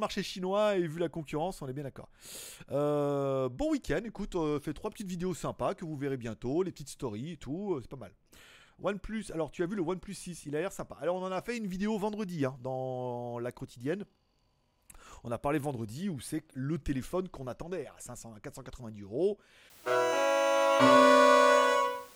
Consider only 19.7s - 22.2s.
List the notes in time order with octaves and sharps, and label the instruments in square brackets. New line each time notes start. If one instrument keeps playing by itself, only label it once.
[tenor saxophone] B2 [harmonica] E4
[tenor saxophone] C#4
[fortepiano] C3 [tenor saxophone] D4 [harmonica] B4 C#5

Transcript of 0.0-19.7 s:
marché chinois et vu la concurrence, on est bien d'accord. Euh, bon week-end. Écoute, euh, fais trois petites vidéos sympas que vous verrez bientôt, les petites stories et tout, c'est pas mal. OnePlus, alors tu as vu le OnePlus 6, il a l'air sympa. Alors on en a fait une vidéo vendredi hein, dans la quotidienne. On a parlé vendredi où c'est le téléphone qu'on attendait à 500, 490 euros.